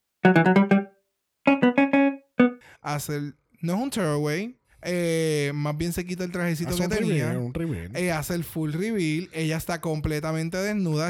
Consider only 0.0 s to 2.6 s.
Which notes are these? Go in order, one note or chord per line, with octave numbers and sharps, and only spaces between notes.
F#3
E3
F#3
G3
G3
C#4
B3
C#4
C#4
B3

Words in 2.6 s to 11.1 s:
a hacer no es un tearaway, eh, más bien se quita el trajecito Hace que un tenía. reveal, un reveal. Ella hace el full reveal, ella está completamente desnuda.